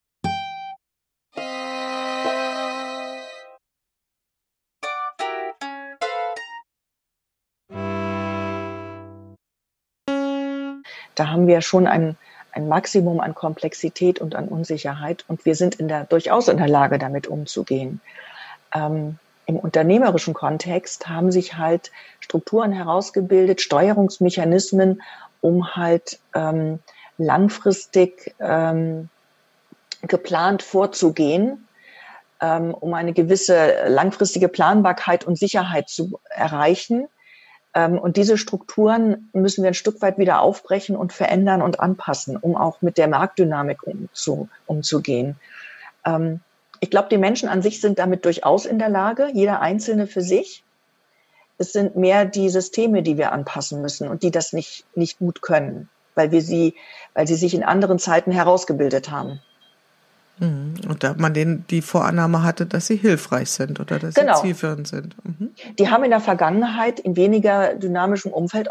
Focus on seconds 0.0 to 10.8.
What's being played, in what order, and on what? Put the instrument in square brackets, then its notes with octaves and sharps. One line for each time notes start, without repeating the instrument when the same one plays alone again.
[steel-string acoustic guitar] G5
[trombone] C4 [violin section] D#5 D#6 B6 [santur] F5
[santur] C5 E5 G5
[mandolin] D5 F#5 D6
E4 F#4 G4 A#4
C#4
A4 B4 C5 F5
A#5
[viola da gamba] G2 G3 E4
[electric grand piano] C#4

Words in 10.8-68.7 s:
Da haben wir schon ein, ein Maximum an Komplexität und an Unsicherheit und wir sind in der, durchaus in der Lage, damit umzugehen. Ähm, Im unternehmerischen Kontext haben sich halt Strukturen herausgebildet, Steuerungsmechanismen, um halt ähm, langfristig ähm, geplant vorzugehen ähm, um eine gewisse langfristige Planbarkeit und Sicherheit zu erreichen. Ähm, und diese Strukturen müssen wir ein Stück weit wieder aufbrechen und verändern und anpassen, um auch mit der Marktdynamik umzu, umzugehen. Ähm, ich glaube, die Menschen an sich sind damit durchaus in der Lage, jeder Einzelne für sich. Es sind mehr die Systeme, die wir anpassen müssen und die das nicht, nicht gut können, weil wir sie, weil sie sich in anderen Zeiten herausgebildet haben. Mhm. Und da man den, die Vorannahme hatte, dass sie hilfreich sind oder dass genau. sie zielführend sind. Mhm. Die haben in der Vergangenheit in weniger dynamischem Umfeld